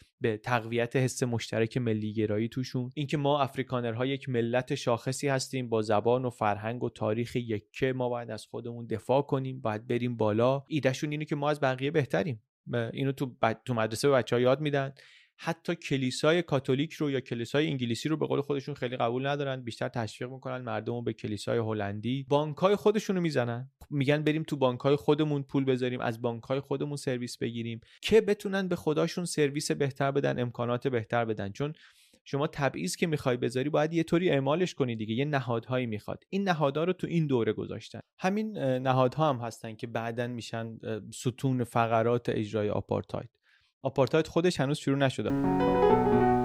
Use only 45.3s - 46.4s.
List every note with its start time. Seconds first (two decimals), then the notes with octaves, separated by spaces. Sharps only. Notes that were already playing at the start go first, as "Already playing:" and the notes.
Already playing: C#3
45.44 F#3
45.60 B4
45.67 F#3
45.75 B4
45.82 G#4
45.90 B2 A4
46.06 G#4
46.12 B2
46.20 F#4